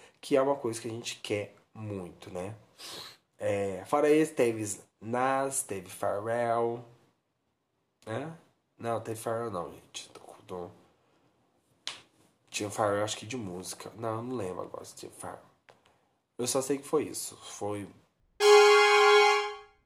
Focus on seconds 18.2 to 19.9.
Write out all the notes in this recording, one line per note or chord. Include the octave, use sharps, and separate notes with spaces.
G#4 G5 G#5 C6 C#6 F6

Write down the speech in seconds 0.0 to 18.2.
que é uma coisa que a gente quer muito, né? É, fora isso, teve Nas, teve Pharrell, é? Não, tem Pharrell não, gente. Tô, tô... Tinha Pharrell, acho que de música. Não, não lembro agora se tinha Pharrell. Eu só sei que foi isso. Foi